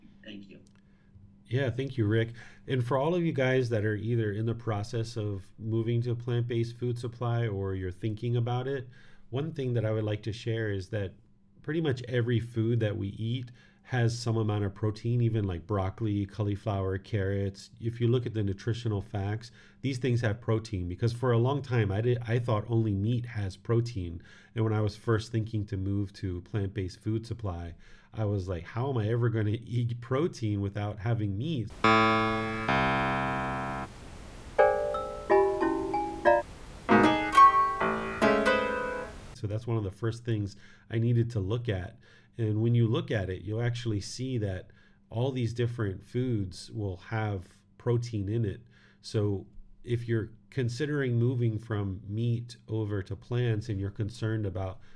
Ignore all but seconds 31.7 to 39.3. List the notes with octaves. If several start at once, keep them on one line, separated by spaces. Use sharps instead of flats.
A2
C2
G#4 A#4 C5 D5 G5 G#5
E6
F4 G4 D#5 G#5 B5
C#4 E4 F#4 A5
G#5
F4 D5 D#5 F5 A#5
G#2 B2 A#3
D4 D#4 G#4 A4
A3 G4 C#6
A1
G#3 A3 C#4 G4 E5 F5
D#4 B4 C5